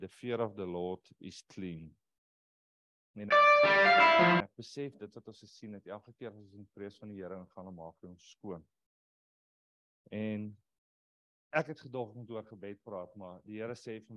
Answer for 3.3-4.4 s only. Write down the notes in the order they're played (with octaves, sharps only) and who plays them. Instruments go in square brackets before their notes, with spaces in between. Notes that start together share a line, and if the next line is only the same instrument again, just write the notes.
[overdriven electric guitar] D5
G3
F5
E4
F3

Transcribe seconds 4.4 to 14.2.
ek besef dit wat ons gesien het, elke keer as ons in vrees van die Here ingaan, maak hy ons skoon. En ek het gedog om oor gebed praat, maar die Here sê vir